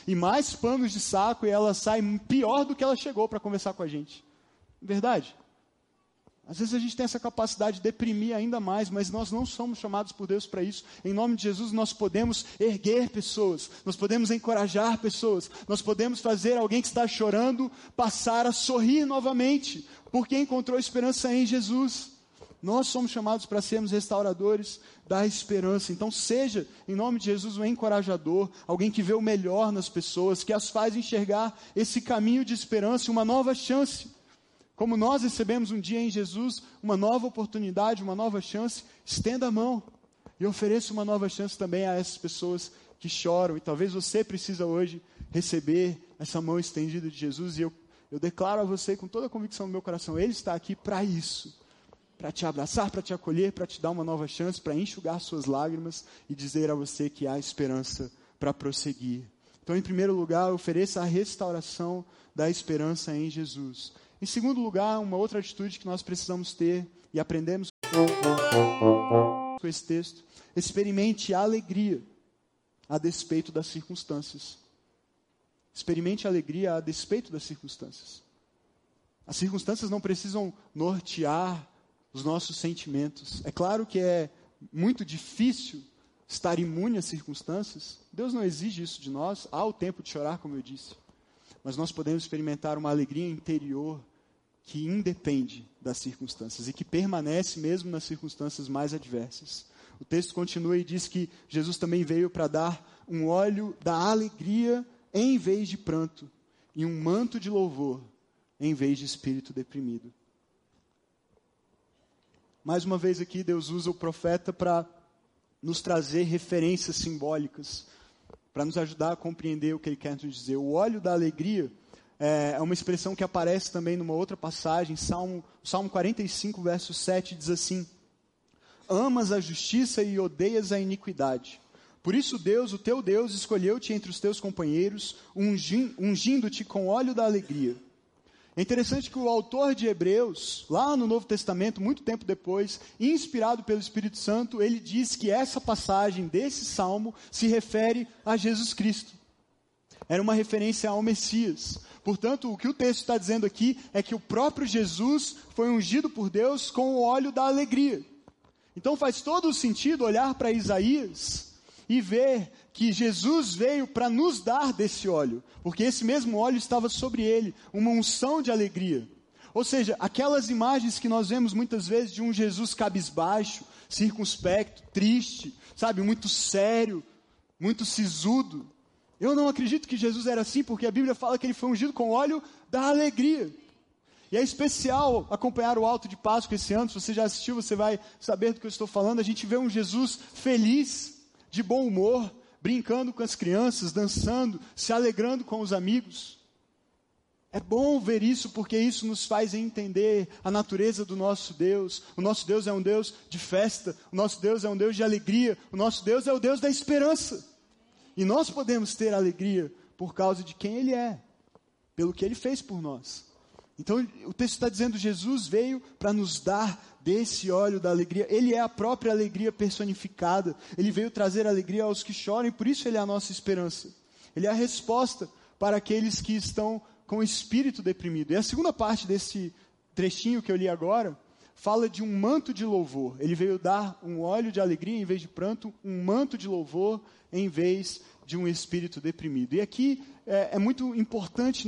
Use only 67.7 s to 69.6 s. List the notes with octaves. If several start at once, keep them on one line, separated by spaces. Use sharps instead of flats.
A4
E3 G4
G4
D3 F4
D4
A#2 C4
A2
A#2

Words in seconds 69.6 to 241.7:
com esse texto, experimente a alegria a despeito das circunstâncias. Experimente a alegria a despeito das circunstâncias. As circunstâncias não precisam nortear os nossos sentimentos. É claro que é muito difícil estar imune às circunstâncias. Deus não exige isso de nós. Há o tempo de chorar, como eu disse. Mas nós podemos experimentar uma alegria interior que independe das circunstâncias e que permanece mesmo nas circunstâncias mais adversas. O texto continua e diz que Jesus também veio para dar um óleo da alegria em vez de pranto e um manto de louvor em vez de espírito deprimido. Mais uma vez aqui, Deus usa o profeta para nos trazer referências simbólicas, para nos ajudar a compreender o que ele quer nos dizer. O óleo da alegria é, é uma expressão que aparece também numa outra passagem, Salmo, Salmo 45, verso 7, diz assim: Amas a justiça e odeias a iniquidade. Por isso Deus, o teu Deus, escolheu-te entre os teus companheiros, ungindo-te com óleo da alegria. É interessante que o autor de Hebreus, lá no Novo Testamento, muito tempo depois, inspirado pelo Espírito Santo, ele diz que essa passagem desse salmo se refere a Jesus Cristo. Era uma referência ao Messias. Portanto, o que o texto está dizendo aqui é que o próprio Jesus foi ungido por Deus com o óleo da alegria. Então faz todo o sentido olhar para Isaías e ver que Jesus veio para nos dar desse óleo, porque esse mesmo óleo estava sobre ele, uma unção de alegria. Ou seja, aquelas imagens que nós vemos muitas vezes de um Jesus cabisbaixo, circunspecto, triste, sabe, muito sério, muito sisudo. Eu não acredito que Jesus era assim, porque a Bíblia fala que ele foi ungido com óleo da alegria. E é especial acompanhar o Alto de Páscoa esse ano. Se você já assistiu, você vai saber do que eu estou falando. A gente vê um Jesus feliz, de bom humor, brincando com as crianças, dançando, se alegrando com os amigos. É bom ver isso porque isso nos faz entender a natureza do nosso Deus. O nosso Deus é um Deus de festa, o nosso Deus é um Deus de alegria, o nosso Deus é o Deus da esperança. E nós podemos ter alegria por causa de quem Ele é, pelo que Ele fez por nós. Então o texto está dizendo: Jesus veio para nos dar desse óleo da alegria. Ele é a própria alegria personificada. Ele veio trazer alegria aos que choram e por isso Ele é a nossa esperança. Ele é a resposta para aqueles que estão com o espírito deprimido. E a segunda parte desse trechinho que eu li agora fala de um manto de louvor. Ele veio dar um óleo de alegria em vez de pranto, um manto de louvor em vez de um espírito deprimido. E aqui é, é muito importante